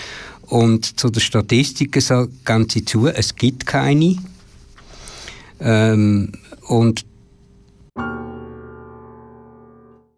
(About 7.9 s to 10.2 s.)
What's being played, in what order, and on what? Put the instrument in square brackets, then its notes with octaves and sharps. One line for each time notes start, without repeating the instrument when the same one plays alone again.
[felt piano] D#1 D#2 B2 G5 C#6 F6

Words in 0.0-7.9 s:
Und zu den Statistiken sagen sie zu, es gibt keine. Ähm, und